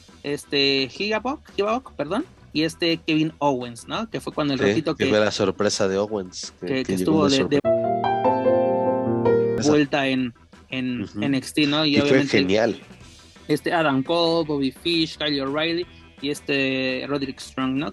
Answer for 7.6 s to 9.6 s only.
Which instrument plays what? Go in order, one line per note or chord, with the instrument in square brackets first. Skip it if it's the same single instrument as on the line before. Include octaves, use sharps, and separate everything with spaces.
[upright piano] A#2 E5
G3 F5
G3 G5
C4 A5
A#2 C5
G3
C4
A#2
G3 A#4